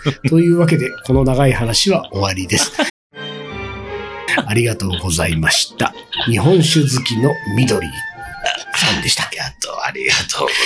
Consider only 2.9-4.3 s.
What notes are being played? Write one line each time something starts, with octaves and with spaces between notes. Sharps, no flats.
D3 G#3 C4 C5 G6 A#6
G1 C#2 A2 G3 G4 D6
G#4 A#4 C5 C#5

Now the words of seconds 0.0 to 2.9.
というわけで、この長い話は終わりです。